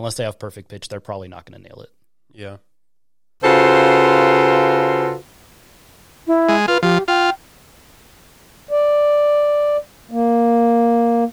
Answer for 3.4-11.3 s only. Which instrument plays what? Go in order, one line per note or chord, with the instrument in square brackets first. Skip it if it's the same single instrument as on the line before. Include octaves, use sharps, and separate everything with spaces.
[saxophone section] C#3 F4 F#4 A4 B4 C5
[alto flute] E4
[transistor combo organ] G#3
[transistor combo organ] F4 [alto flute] B4
[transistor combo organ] F3 [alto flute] G4
[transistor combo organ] F4 [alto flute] G5
[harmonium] D5
A#3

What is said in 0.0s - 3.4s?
Unless they have perfect pitch, they're probably not going to nail it. Yeah.